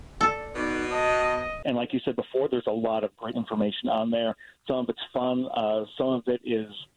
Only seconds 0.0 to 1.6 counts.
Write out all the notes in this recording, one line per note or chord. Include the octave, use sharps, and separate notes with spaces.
A4 D5
B2 B3 D#4 D5
D#5 A5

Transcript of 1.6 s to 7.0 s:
And like you said before, there's a lot of great information on there. Some of it's fun. Uh, some of it is